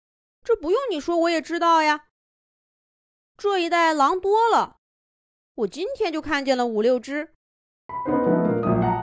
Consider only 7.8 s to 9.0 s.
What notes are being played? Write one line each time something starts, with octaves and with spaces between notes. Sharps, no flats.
B5
B3 C#4 D#4 B4 C5
F3 A3 B3 D#4
A#2 A#3
A#1 F3 F#3 E5 D#6
F#5 A5 A#5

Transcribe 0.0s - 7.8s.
这不用你说我也知道呀。这一带狼多了，我今天就看见了五六只，